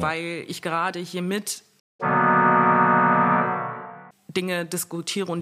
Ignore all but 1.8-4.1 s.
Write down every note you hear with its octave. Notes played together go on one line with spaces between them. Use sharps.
B2 D3 D#3 F#3 A#3 B3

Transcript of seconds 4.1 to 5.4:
Dinge diskutiere und mhm.